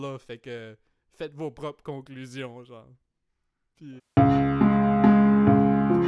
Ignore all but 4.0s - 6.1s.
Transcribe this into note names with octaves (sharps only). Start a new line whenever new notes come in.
C#2
G#3
G#3
C#2
F3